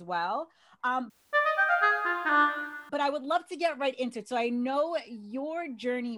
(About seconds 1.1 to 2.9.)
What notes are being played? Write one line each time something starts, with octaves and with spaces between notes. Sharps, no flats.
D5
D#5
G5
F5
G#4
F4
D#4
D4